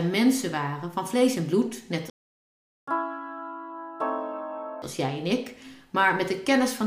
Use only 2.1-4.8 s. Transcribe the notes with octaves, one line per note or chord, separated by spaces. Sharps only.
C#4 E4
A3 C4 D#4 C#5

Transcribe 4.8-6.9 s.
als jij en ik, maar met de kennis van